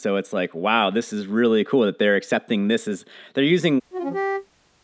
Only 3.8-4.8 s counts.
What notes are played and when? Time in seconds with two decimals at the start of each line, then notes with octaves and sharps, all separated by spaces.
3.94 F#4
3.99 F4
4.04 C#4
4.09 F3
4.14 G4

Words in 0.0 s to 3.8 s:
So it's like, wow, this is really cool that they're accepting this as they're using